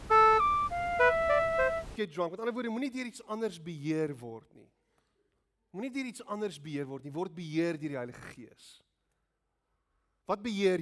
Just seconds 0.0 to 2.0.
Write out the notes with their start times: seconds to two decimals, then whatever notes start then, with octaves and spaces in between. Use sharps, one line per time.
0.10 A4 E6
0.40 D6
0.71 F5
0.99 B4 E5
1.29 D5
1.59 C5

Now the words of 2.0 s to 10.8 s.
get drunk. Met ander woorde, moenie deur iets anders beheer word nie. Moenie deur iets anders beheer word nie. Word beheer deur die Heilige Gees. Wat beheer